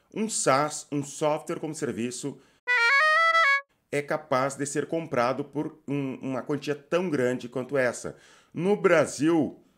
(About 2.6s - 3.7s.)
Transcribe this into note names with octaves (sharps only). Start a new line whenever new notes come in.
B4
A#4
C#5
D#5
E5
E5
C#5